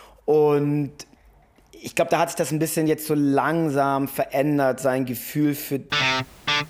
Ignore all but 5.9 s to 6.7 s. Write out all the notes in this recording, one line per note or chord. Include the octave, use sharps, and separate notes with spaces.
D3
C3
D3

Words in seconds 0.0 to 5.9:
und ich glaube, da hat sich das ein bisschen jetzt so langsam verändert, sein Gefühl für